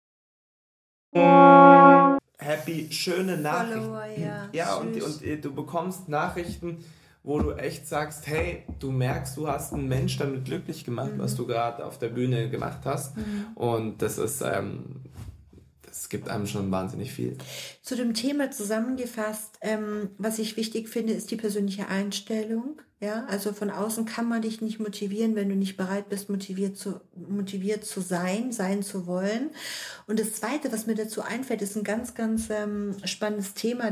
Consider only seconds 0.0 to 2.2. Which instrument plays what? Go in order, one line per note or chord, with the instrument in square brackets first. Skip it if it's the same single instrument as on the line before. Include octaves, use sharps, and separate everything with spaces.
[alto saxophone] F3 [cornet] C#4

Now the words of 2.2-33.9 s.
happy, schöne Nachrichten. Follower, ja, ja und, und äh, du bekommst Nachrichten, wo du echt sagst, hey, du merkst, du hast einen Mensch damit glücklich gemacht, mhm. was du gerade auf der Bühne gemacht hast. Mhm. Und das ist, ähm, es gibt einem schon wahnsinnig viel. Zu dem Thema zusammengefasst, ähm, was ich wichtig finde, ist die persönliche Einstellung. Ja, also von außen kann man dich nicht motivieren, wenn du nicht bereit bist, motiviert zu, motiviert zu sein, sein zu wollen. Und das zweite, was mir dazu einfällt, ist ein ganz, ganz ähm, spannendes Thema.